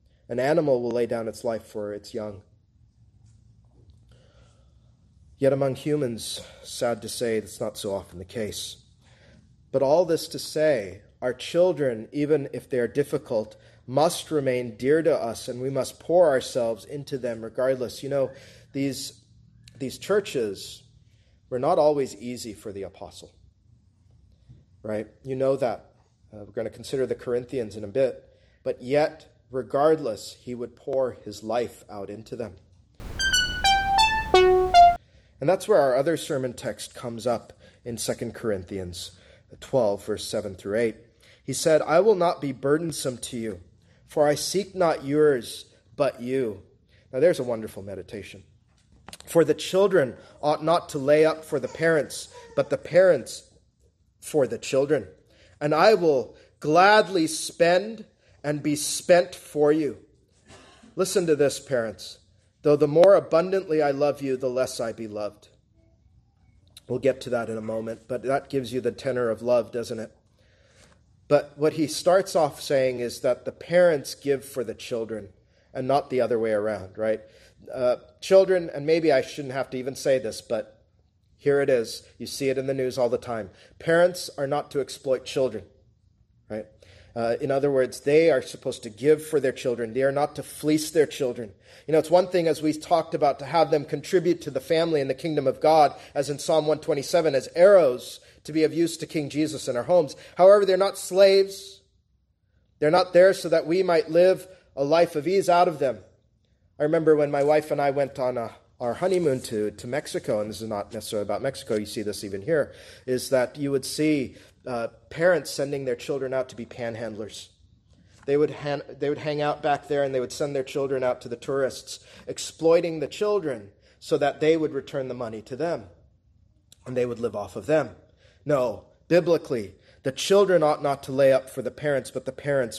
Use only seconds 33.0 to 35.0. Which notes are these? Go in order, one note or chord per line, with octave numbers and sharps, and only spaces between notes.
G6
F#6
G5
A5
F#4
F5